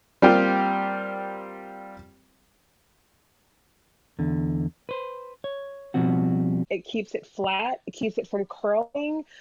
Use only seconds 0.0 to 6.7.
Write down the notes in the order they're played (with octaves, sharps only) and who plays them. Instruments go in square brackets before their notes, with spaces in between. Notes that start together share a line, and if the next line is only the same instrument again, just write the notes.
[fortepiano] G3 A#3 C4 F4 G4
[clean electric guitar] E2 D3
B4 C5
C#5
B2 D#3 F3 G3 C4 F#4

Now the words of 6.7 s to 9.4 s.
it, keeps it flat. It keeps it from curling